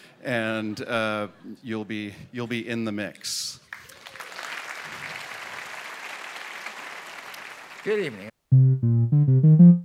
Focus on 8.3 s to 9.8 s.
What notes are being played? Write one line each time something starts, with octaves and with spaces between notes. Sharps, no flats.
C3
A#2
D3
C3
D#3
F3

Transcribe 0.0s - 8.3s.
and you'll, be, you'll be in the mix. Good evening.